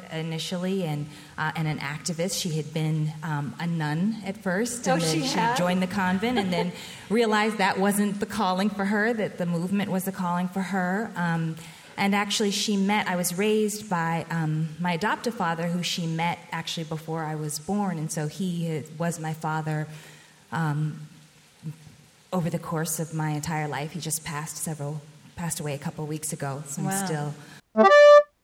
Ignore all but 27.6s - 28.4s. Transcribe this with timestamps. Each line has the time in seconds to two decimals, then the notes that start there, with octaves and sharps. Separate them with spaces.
27.77 A3
27.84 G4
27.90 D5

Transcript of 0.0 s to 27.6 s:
initially and, uh, and an activist. She had been um, a nun at first, oh, and then she, she joined the convent, and then realized that wasn't the calling for her. That the movement was the calling for her. Um, and actually, she met, I was raised by um, my adoptive father, who she met actually before I was born. And so he was my father um, over the course of my entire life. He just passed several, passed away a couple of weeks ago. So. I'm still